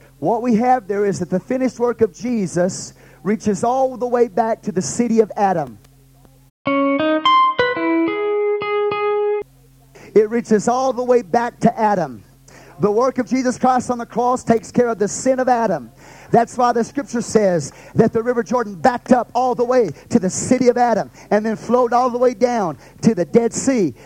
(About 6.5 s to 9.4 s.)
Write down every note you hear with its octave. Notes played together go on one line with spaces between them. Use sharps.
C#4
D#4
C6
B4
E4
G#4
G#4
G#4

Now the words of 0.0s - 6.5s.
What we have there is that the finished work of Jesus reaches all the way back to the city of Adam.